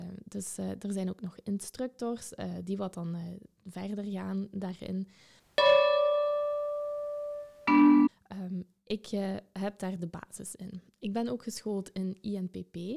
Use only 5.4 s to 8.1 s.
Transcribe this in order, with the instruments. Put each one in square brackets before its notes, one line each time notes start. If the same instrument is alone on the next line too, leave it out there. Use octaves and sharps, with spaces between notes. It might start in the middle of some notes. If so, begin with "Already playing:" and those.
[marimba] C#5 B5 C#6 [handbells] D5
[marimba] G#3 B3 D4